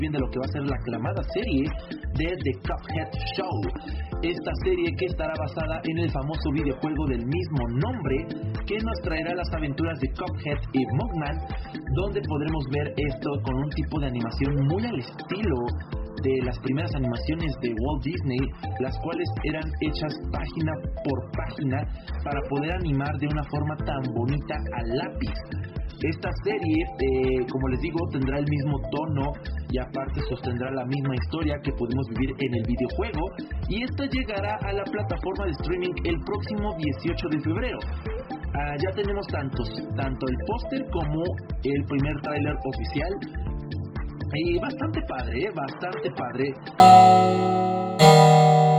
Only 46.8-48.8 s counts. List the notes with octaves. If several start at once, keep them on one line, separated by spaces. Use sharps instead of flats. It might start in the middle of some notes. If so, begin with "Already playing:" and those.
Already playing: A2 F#3 B3
D#3 G3 B3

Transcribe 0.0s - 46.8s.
bien de lo que va a ser la aclamada serie de The Cuphead Show. Esta serie que estará basada en el famoso videojuego del mismo nombre, que nos traerá las aventuras de Cuphead y Mugman, donde podremos ver esto con un tipo de animación muy al estilo de las primeras animaciones de Walt Disney, las cuales eran hechas página por página para poder animar de una forma tan bonita al lápiz. Esta serie, eh, como les digo, tendrá el mismo tono y aparte sostendrá la misma historia que podemos vivir en el videojuego y esta llegará a la plataforma de streaming el próximo 18 de febrero. Ah, ya tenemos tantos, tanto el póster como el primer tráiler oficial y bastante padre, ¿eh? bastante padre